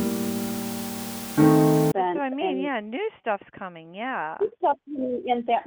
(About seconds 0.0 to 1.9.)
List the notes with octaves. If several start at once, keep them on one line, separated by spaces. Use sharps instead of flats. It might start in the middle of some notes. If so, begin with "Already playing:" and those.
Already playing: A2 G3 A#3
D#3 A3 C4 D#4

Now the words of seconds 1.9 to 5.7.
That's what I mean. Yeah, new stuff's coming. Yeah. New stuff and that